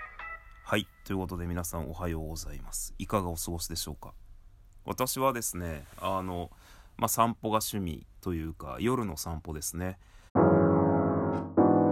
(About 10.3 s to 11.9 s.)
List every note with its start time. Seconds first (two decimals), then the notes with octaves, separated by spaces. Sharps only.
10.35 G#1 F#2 E3 G#3 C#4
11.57 G#2 E3 B3 D4 F#4